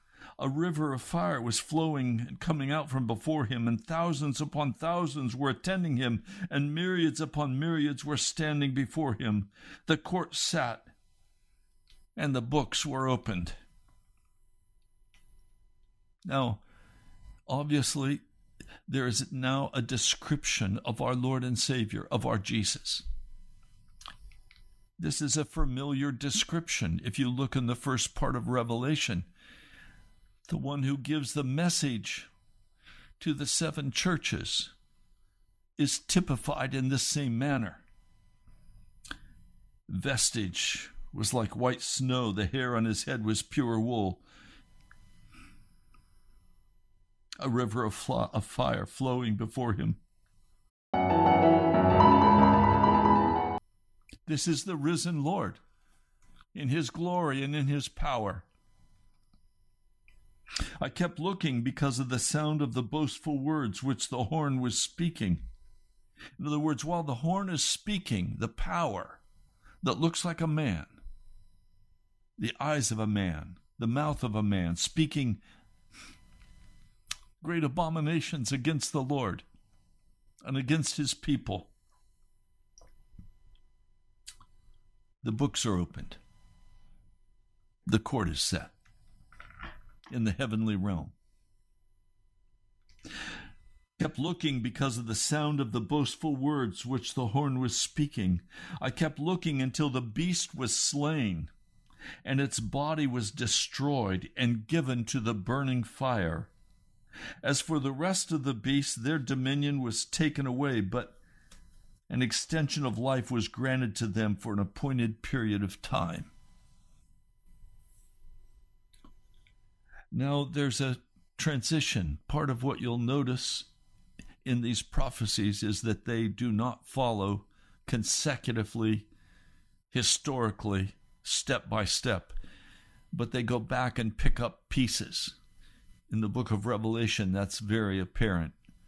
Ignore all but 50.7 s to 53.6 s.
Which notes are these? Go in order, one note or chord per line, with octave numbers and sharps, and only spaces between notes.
F#2 F#5
E3 A5
F#2 F#5
E3 E5
E3
F#2
C#2 A5
B5
C#3
A5
C#2 B5
A5
C#2 B5
C#2 A5
B5
C#2 A5
E2 B5
A5
E2 B5
E2 A5
F#5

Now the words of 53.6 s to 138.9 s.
This is the risen Lord in his glory and in his power. I kept looking because of the sound of the boastful words which the horn was speaking. In other words, while the horn is speaking, the power that looks like a man, the eyes of a man, the mouth of a man, speaking great abominations against the Lord and against his people. The books are opened. The court is set in the heavenly realm. Kept looking because of the sound of the boastful words which the horn was speaking. I kept looking until the beast was slain, and its body was destroyed and given to the burning fire. As for the rest of the beasts, their dominion was taken away, but an extension of life was granted to them for an appointed period of time. Now, there's a transition. Part of what you'll notice in these prophecies is that they do not follow consecutively, historically, step by step, but they go back and pick up pieces. In the book of Revelation, that's very apparent.